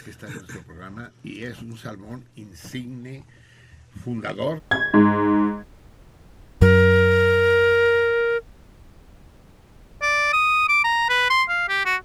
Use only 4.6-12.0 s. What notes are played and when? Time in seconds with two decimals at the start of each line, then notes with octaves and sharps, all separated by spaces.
4.71 G#6
4.94 G#2
6.61 F#2 F#3 A#4
10.02 D5
10.33 D#6
10.69 D6
10.84 A#5
11.09 B4
11.30 C6
11.49 F5
11.69 G4
11.85 F#4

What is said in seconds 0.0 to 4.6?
que está en nuestro programa y es un salmón insigne, fundador